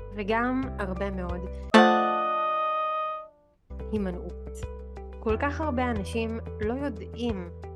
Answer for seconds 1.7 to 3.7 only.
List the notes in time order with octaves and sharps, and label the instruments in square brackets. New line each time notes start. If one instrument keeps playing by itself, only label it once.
[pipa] F3 D4 [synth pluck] A3 [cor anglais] D#5 [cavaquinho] F#5 A5